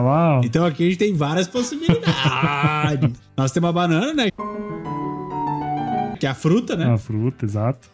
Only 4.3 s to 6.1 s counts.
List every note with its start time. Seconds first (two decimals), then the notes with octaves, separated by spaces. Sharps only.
4.38 G#3 C6
4.54 G#3
4.69 E3
4.85 D3 B5
5.01 F#3
5.15 F#3
5.30 D3 A#5
5.46 D3 A5
5.61 D3 F#5
5.77 A#2 G5
5.87 G#3 F#5
5.97 G5